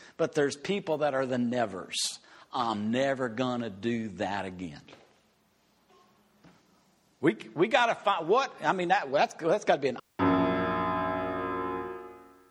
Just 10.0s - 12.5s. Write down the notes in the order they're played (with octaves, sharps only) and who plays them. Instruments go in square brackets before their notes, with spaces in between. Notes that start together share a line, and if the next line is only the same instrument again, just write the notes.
[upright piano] A#1 F#2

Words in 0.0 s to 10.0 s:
But there's people that are the nevers. I'm never going to do that again. We, we got to find what, I mean, that, that's, that's got to be an